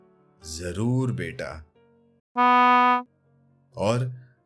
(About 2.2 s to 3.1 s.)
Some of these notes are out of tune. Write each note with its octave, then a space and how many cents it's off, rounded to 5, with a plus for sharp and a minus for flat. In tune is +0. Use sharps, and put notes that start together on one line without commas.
B3 +5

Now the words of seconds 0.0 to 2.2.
ज़रूर बेटा।